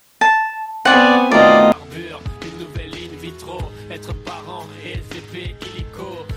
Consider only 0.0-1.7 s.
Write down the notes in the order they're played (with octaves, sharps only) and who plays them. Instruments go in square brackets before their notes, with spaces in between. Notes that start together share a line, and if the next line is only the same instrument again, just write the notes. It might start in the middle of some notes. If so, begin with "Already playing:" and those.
[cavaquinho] A5
[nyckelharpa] B3 G#5 [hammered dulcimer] C4 [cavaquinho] D5 F#5
[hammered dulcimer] B2 D#3 A3 [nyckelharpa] F4 D#5 [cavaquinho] D5